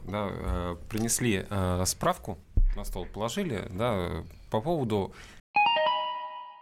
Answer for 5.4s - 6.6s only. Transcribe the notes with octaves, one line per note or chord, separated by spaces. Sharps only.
G#5
A#5
D#5
B5